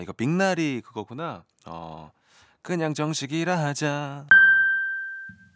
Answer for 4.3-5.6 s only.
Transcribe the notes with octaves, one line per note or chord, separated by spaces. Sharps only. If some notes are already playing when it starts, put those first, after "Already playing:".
G6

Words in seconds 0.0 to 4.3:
이거 빅나리 그거구나. 어, 그냥 정식이라 하자.